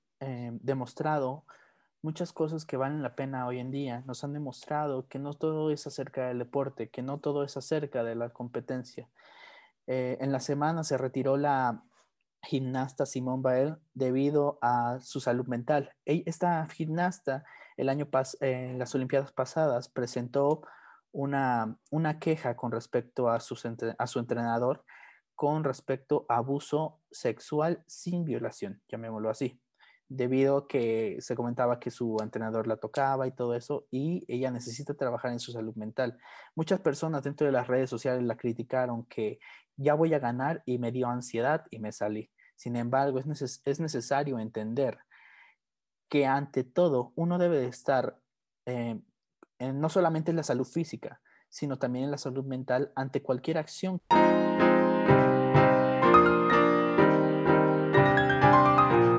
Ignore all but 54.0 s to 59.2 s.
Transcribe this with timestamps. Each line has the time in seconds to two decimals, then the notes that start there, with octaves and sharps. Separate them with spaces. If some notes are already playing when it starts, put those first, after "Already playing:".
54.11 F3 G#3 C4 D#4 A#5
54.58 F3 G#3 C4 D#4
55.06 C3 G3 C4 D#4
55.54 C3 G3 C4 D#4
56.02 F3 A#3 D4 C6
56.14 D#6
56.26 F6
56.50 F3 A#3 D4 A#6
56.98 D#3 G3 C4 D#4
57.46 D#3 G3 C4 D#4
57.93 C3 G3 D4 A#6
58.06 A#6
58.17 G#6
58.30 G6
58.41 C3 G3 D4 G#5
58.53 C6
58.65 D6
58.78 D#6
58.90 A#2 F3 A#3